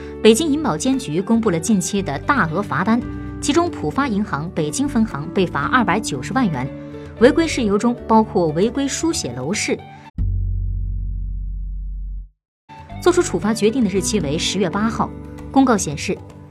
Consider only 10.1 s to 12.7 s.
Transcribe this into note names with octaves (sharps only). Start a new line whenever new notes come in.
F#1 D#2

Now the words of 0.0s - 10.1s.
北京银保监局公布了近期的大额罚单，其中浦发银行北京分行被罚二百九十万元，违规事由中包括违规书写楼市。